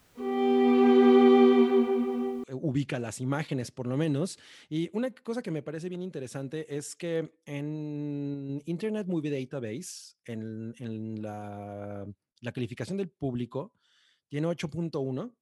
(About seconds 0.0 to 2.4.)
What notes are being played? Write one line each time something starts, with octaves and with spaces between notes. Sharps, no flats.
B3 G4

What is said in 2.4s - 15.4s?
ubica las imágenes por lo menos. Y una cosa que me parece bien interesante es que en Internet Movie Database, en, en la, la calificación del público, tiene 8.1